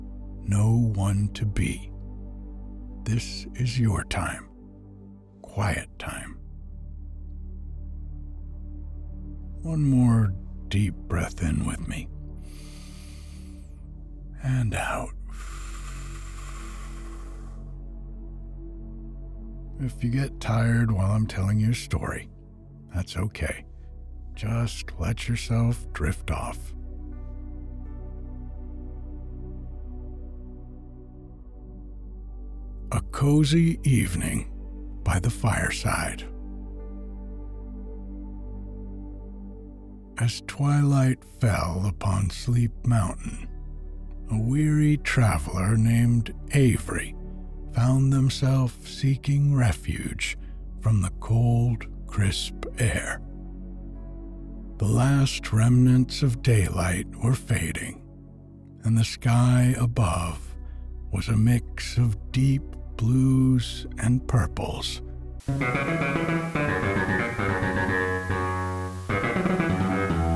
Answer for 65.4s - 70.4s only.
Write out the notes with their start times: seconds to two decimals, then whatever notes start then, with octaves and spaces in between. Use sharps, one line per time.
65.48 C#3
65.61 B2
65.74 C#3
65.88 E3
66.01 C#3
66.15 E3
66.28 E3
66.55 D3
66.68 F#2
66.82 G2
66.95 F#2
67.08 F#2
67.19 A#2
67.38 G2
67.48 F#2
67.62 F#2
67.76 F#2
67.88 F#2
68.29 F#2
69.09 G2
69.23 A#2
69.36 F#3
69.45 E3
69.49 F#3
69.60 E3
69.69 F#2
69.80 F#2
69.90 G2
70.10 E2